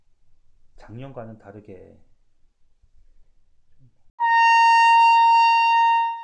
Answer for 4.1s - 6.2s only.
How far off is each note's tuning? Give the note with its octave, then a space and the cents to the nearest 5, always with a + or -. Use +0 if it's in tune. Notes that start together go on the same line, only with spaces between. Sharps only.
A#5 -20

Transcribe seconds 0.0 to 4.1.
작년과는 다르게 좀